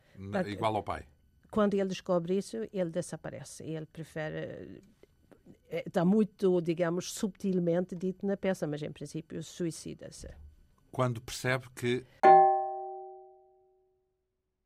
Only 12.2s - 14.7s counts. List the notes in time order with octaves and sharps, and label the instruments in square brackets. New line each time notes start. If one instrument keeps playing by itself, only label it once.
[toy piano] F#4 D#5 E5 G5